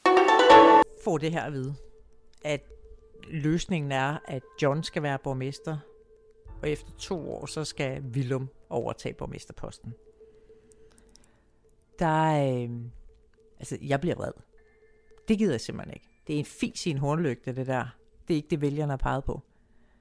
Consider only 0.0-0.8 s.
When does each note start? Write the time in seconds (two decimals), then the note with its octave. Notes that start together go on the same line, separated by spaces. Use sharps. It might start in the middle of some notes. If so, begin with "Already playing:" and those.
0.06 F#4
0.17 G4
0.28 A4
0.39 B4
0.50 E3 A3 D4 A4 C#5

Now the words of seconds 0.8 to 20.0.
får det her at vide, at løsningen er, at John skal være borgmester, og efter to år, så skal Willum overtage borgmesterposten. Der er, øh, altså, jeg bliver vred. Det gider jeg simpelthen ikke. Det er en fis i en hornlygte, det der. Det er ikke det, vælgerne har peget på.